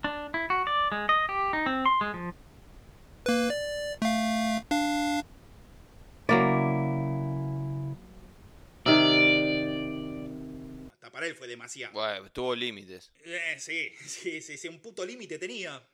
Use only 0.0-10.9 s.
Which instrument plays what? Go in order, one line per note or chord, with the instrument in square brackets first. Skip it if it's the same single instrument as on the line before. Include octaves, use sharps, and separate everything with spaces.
[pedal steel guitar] D4
E4
F#4
D5
G#3
D#5
G4
D#4
C4
C6
G#3
F3
[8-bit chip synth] A#3 B4
D5
A3 F5
D4 F5
[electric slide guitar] C#3 E4 [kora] F#3 A#3 D5
[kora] C3 D#3 [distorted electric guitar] D5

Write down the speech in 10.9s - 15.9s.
Hasta para él fue demasiado. Bueno, tuvo límites. Eh, sí, sí, sí, sí, un puto límite tenía.